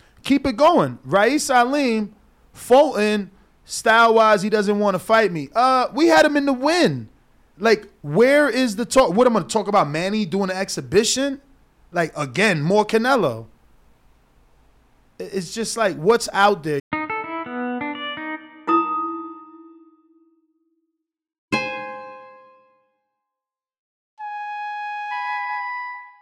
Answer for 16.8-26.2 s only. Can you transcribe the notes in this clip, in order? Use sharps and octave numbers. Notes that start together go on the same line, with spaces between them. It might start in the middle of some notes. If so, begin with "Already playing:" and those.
D#4
A4
E4
B3
D4
D5
D#4
D#4 E4 A#5 D#6
C5 G#5
G#5
B5